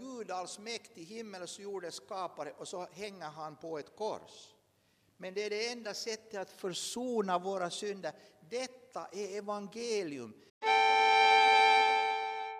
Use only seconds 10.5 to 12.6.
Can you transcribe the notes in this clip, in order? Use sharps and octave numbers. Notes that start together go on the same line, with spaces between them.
A4 G5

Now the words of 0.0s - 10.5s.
Gud allsmäktig, himmels och jordens skapare, och så hänger han på ett kors. Men det är det enda sättet att försona våra synder. Detta är evangelium.